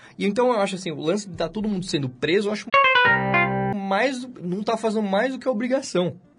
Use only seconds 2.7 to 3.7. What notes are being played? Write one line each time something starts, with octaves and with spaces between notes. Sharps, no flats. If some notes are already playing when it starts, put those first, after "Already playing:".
C#5
C5
B4
A#2 G3 A#4
C2
F4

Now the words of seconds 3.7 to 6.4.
mais. Não tá fazendo mais do que a obrigação,